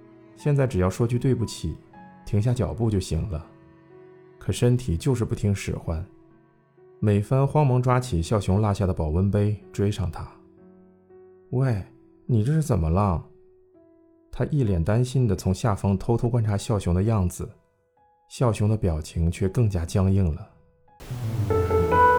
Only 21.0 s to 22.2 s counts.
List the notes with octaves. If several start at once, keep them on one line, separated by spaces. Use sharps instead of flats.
B2
A2
G2
F2 A4
F2 A4
E2
B4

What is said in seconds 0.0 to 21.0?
现在只要说句对不起，停下脚步就行了。可身体就是不听使唤。美帆慌忙抓起孝雄落下的保温杯，追上他。喂，你这是怎么了？他一脸担心地从下方偷偷观察孝雄的样子。孝雄的表情却更加僵硬了。